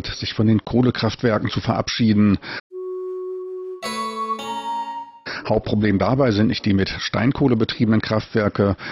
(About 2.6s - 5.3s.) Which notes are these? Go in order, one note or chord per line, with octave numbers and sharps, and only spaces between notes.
F#4
A3 B4 C#5 E5 C#6
C#4 A#5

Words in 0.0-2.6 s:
sich von den Kohlekraftwerken zu verabschieden.